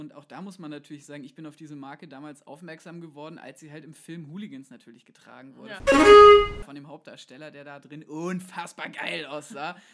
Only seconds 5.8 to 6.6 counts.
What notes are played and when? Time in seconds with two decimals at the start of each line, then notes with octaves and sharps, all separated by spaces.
5.87 C#5
5.93 C#4
5.99 D#4
6.04 G#4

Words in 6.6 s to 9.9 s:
von dem Hauptdarsteller, der da drin unfassbar geil aussah.